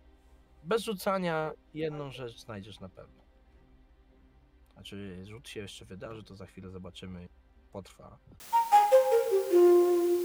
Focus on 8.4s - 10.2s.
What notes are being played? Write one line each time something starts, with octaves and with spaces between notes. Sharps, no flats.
A#5
G#5
C5
A#4
G4
F4